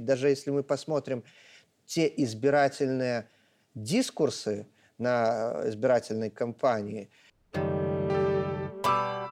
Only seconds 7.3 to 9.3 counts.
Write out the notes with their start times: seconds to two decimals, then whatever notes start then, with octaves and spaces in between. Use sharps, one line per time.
7.54 C#2 F#2 D#3 G3 A3
8.10 G4 A4
8.84 B2 G3 B5 D6 E6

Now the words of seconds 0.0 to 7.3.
Даже если мы посмотрим те избирательные дискурсы на избирательной кампании,